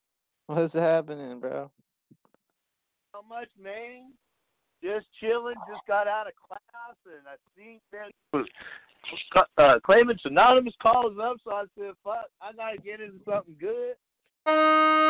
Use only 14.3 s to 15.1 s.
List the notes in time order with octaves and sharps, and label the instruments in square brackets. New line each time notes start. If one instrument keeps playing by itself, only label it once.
[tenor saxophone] D#4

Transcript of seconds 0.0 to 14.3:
What's happening, bro? How much, man. Just chilling. Just got out of class, and I seen that was uh, claimants anonymous calls up. So I said, "Fuck, I gotta get into something good."